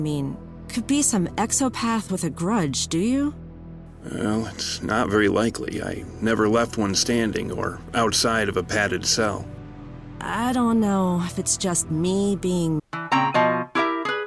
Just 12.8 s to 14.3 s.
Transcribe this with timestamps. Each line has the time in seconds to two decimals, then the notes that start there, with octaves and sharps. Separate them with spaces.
12.93 E3
13.12 A#2 C#3 C4 G5 A#5
13.34 B2 F3 D#5
13.75 E4 G4 A#4 E5
14.05 G#4 B4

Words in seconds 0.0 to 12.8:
mean, could be some exopath with a grudge, do you? Well, it's not very likely. I never left one standing or outside of a padded cell. I don't know if it's just me being